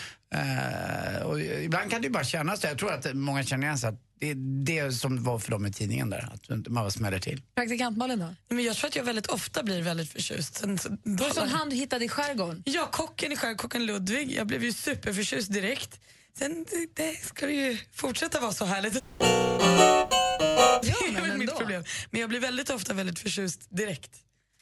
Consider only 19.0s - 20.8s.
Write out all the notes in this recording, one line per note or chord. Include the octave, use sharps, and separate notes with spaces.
B1 D4 A#4 F5
F3 G3 C#4 D4
D4 F#4 A4 C#5 D#5
C5 F#5
D#3
B3 C4 A#4 C#5 D#5